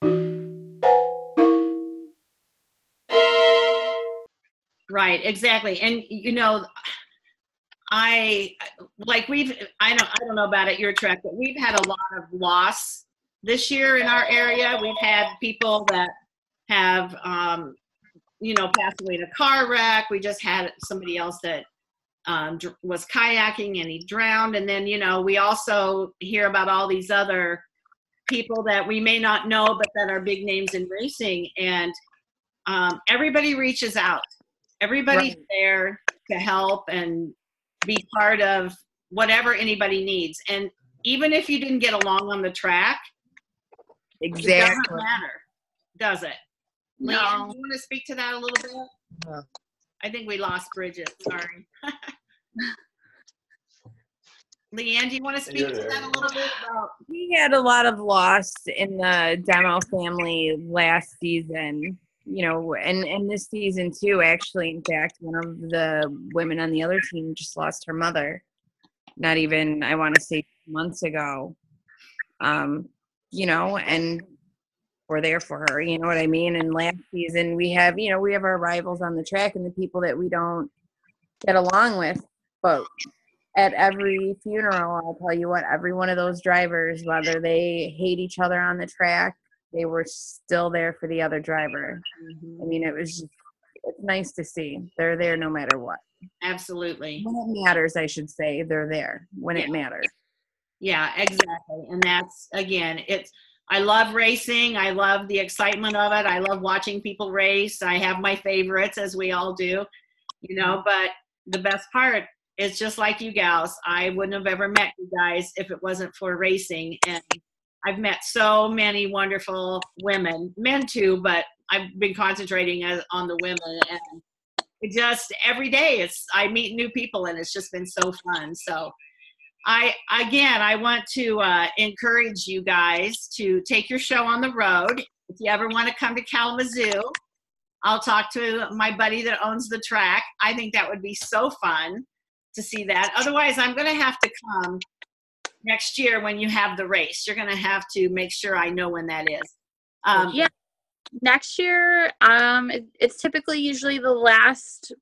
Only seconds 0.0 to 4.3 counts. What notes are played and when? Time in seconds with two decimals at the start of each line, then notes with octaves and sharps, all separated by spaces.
0.02 E3 D#4 F#4
0.83 B4 C5 E5 F#5 G#5 A#5
1.37 D#4 E4 A#4 F5 C#6
3.11 A#4 E5 C6